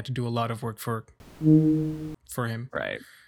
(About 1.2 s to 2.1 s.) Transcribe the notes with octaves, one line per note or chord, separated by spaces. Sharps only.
D#3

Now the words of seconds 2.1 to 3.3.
for him. right.